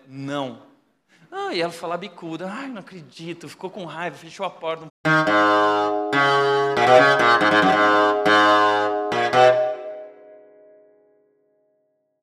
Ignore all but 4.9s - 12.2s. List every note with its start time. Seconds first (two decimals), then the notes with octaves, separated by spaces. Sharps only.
5.05 D#3
5.27 G#2
6.13 C#3
6.77 A#2
6.87 B2
6.98 C#3
7.19 A#2
7.41 G#2
7.51 G#2
7.62 F#2
7.72 G#2
8.26 G#2
9.12 A#2
9.33 B2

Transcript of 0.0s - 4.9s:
Não. Ah, e ela falou bicuda, ai, não acredito, ficou com raiva, fechou a porta, não